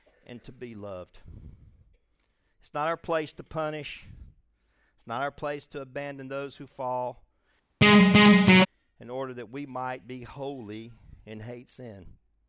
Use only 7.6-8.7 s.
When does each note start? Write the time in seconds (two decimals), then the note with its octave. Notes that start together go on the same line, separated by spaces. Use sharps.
7.82 G#3
8.15 G#3
8.48 F#3